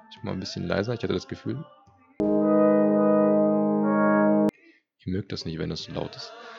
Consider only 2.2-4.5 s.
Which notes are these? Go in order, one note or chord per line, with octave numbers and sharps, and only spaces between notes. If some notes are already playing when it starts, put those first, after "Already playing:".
Already playing: G#2 D#3 G#3 D#4
B4 D#5
B4 D#5
A#4 C#5